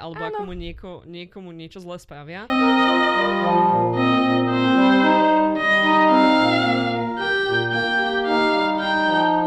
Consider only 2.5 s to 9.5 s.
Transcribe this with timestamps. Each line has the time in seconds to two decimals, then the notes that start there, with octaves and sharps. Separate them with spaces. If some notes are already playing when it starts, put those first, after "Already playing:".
Already playing: C4 D#5
2.61 A#4
2.88 F4
3.15 G3
3.41 F3
3.69 A#2
3.95 C4 D#5
4.23 A#2
4.49 C4 C5
4.76 G3
5.03 D#4
5.31 G3
5.57 G3 D#5
5.83 D#4
6.10 C4 F5
6.37 A#2
6.65 A#3
6.92 A#4
7.19 G4 G5
7.46 A#2
7.72 A#3 G5
7.99 G4
8.26 D#4 F5
8.54 G3
8.80 D#4 G5
9.07 F3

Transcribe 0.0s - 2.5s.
alebo Áno. ako mu nieko, niekomu niečo zle spravia.